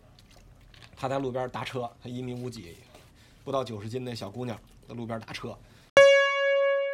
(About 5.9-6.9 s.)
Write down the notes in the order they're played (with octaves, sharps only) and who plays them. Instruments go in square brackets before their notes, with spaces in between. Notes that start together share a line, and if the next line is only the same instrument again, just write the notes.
[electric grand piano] C#5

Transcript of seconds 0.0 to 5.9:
她在路边搭车，她一米五几，不到九十斤那小姑娘在路边搭车，